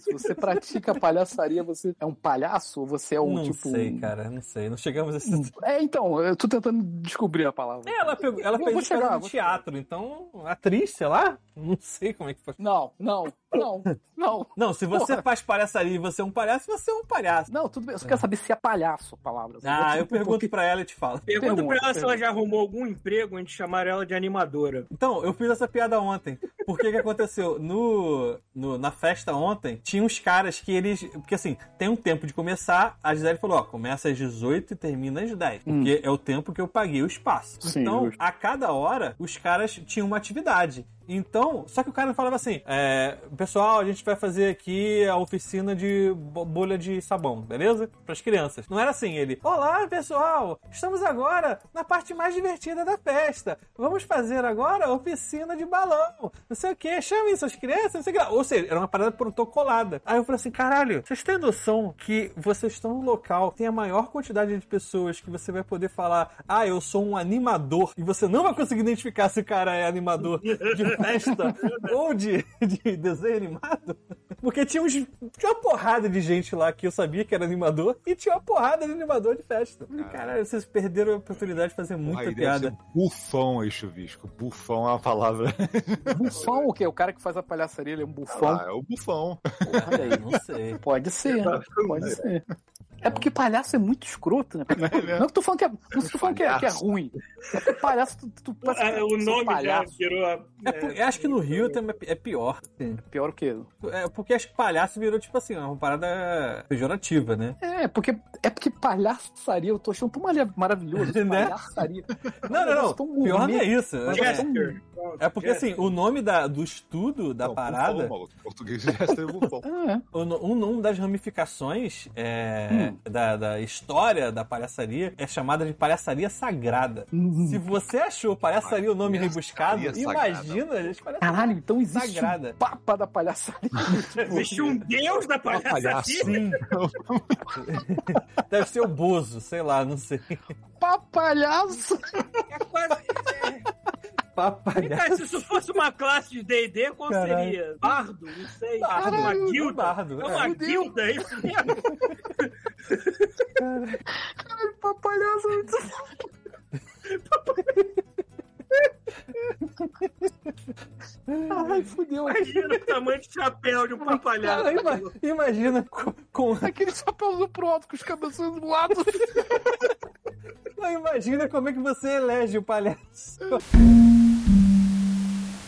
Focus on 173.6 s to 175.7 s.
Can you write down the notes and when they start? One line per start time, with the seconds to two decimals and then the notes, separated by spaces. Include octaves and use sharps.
173.74 A#3
174.46 G3